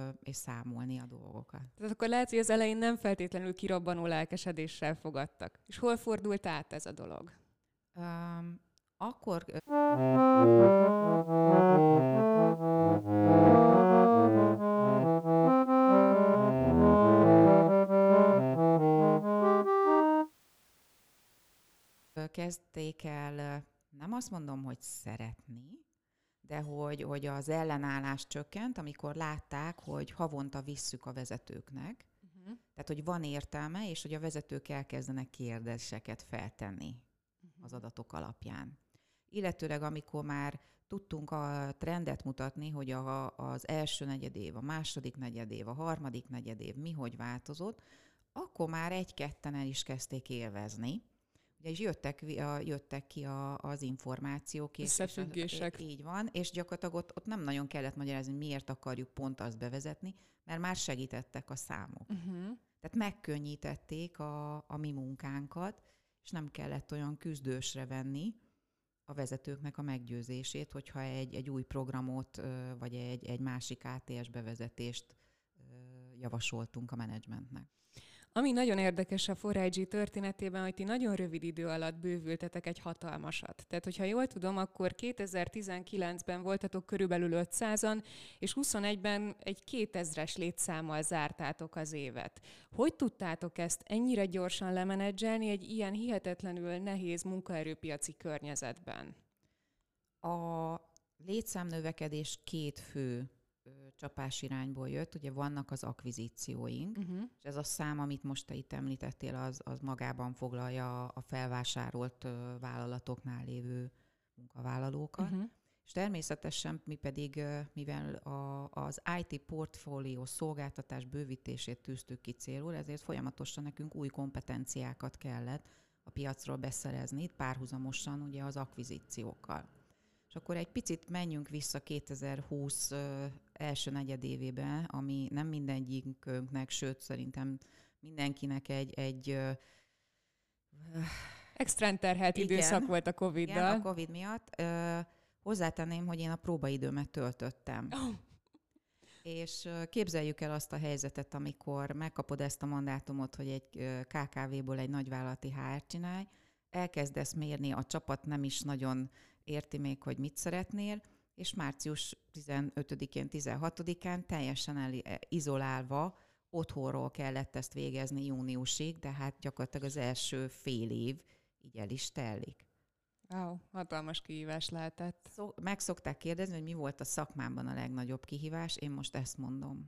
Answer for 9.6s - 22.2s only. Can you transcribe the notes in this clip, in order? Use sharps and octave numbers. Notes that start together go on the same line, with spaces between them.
D4
C3
C4
A#2
G3
G#3
E3
E3
F#3
D#3
C3
A3
E3
E3
G#2
G#2
E3
A#3
F#3
A#3
A2
G#3
G#3
C3
E3
E3
C4
C4
G3
G#3
C3
E2
G#3
A2
E3
G3
G3
G3
G#3
C3
E3
D#3
G#3
G#3
G4
G4
D#4